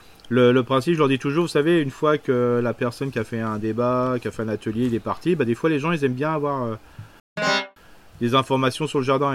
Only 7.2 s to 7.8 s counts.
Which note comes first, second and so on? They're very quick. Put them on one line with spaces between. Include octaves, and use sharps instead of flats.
G#3 C4 G3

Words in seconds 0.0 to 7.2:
Le, principe, je leur dis toujours, vous savez, une fois que la personne qui a fait un débat, qui a fait un atelier, il est parti, bah, des fois les gens, ils aiment bien avoir euh,